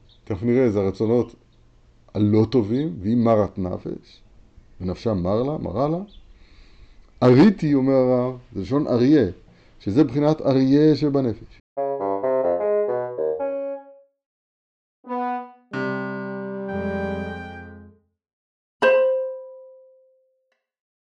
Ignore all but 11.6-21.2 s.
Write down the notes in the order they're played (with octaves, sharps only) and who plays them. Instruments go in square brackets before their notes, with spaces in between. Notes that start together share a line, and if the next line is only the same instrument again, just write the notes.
[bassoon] C#3
G2
C3
F2
G#3
B2
D#2
C#4
[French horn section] B3
[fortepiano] C3 [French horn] G3
[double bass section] F2 G#3 [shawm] G5
[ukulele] C5 B5